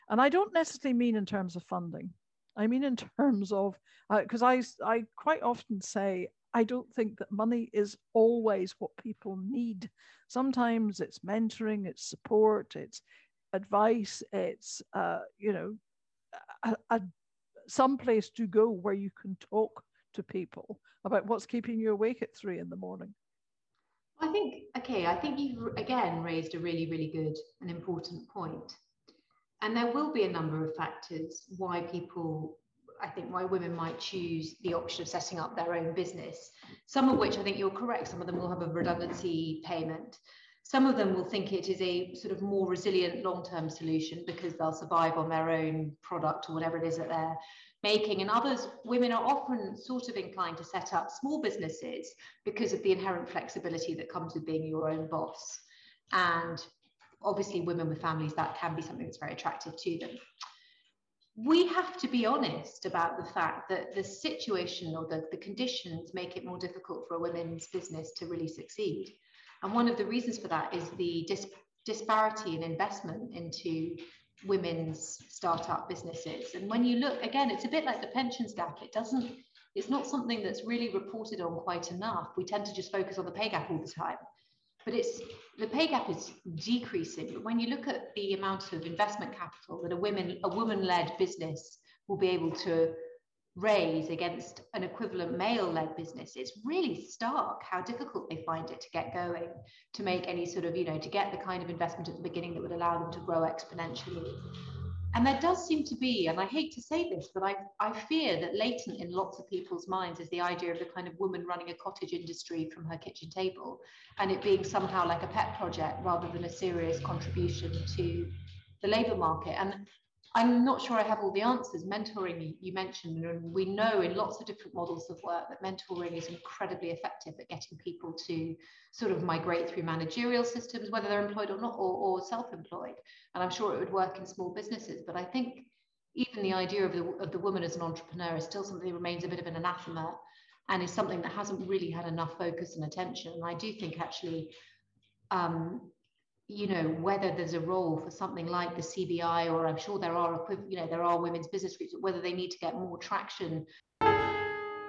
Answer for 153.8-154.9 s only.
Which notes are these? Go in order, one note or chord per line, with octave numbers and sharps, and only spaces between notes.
A4
G#4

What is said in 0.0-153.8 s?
And I don't necessarily mean in terms of funding. I mean in terms of, because uh, I, I quite often say, I don't think that money is always what people need. Sometimes it's mentoring, it's support, it's advice. It's uh, you know a, a, some place to go where you can talk to people about what's keeping you awake at three in the morning. I think, okay, I think you've again raised a really, really good and important point. And there will be a number of factors why people, I think, why women might choose the option of setting up their own business. Some of which I think you're correct, some of them will have a redundancy payment. Some of them will think it is a sort of more resilient long-term solution because they'll survive on their own product or whatever it is that they're making. And others, women are often sort of inclined to set up small businesses because of the inherent flexibility that comes with being your own boss. And obviously, women with families, that can be something that's very attractive to them. We have to be honest about the fact that the situation or the, the conditions make it more difficult for a women's business to really succeed. And one of the reasons for that is the dis- disparity in investment into women's startup businesses. And when you look again, it's a bit like the pensions gap. It doesn't, it's not something that's really reported on quite enough. We tend to just focus on the pay gap all the time. But it's the pay gap is decreasing. But when you look at the amount of investment capital that a women, a woman-led business will be able to raise against an equivalent male led business, it's really stark how difficult they find it to get going, to make any sort of, you know, to get the kind of investment at the beginning that would allow them to grow exponentially. And there does seem to be, and I hate to say this, but I, I fear that latent in lots of people's minds is the idea of the kind of woman running a cottage industry from her kitchen table and it being somehow like a pet project rather than a serious contribution to the labour market. And I'm not sure I have all the answers. Mentoring, you mentioned, and we know in lots of different models of work that mentoring is incredibly effective at getting people to sort of migrate through managerial systems, whether they're employed or not, or, or self-employed. And I'm sure it would work in small businesses. But I think even the idea of the, of the woman as an entrepreneur is still something that remains a bit of an anathema and is something that hasn't really had enough focus and attention. And I do think actually um, you know whether there's a role for something like the CBI or I'm sure there are you know there are women's business groups whether they need to get more traction